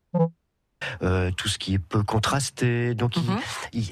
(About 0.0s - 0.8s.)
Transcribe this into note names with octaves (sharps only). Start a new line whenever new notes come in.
F3
E3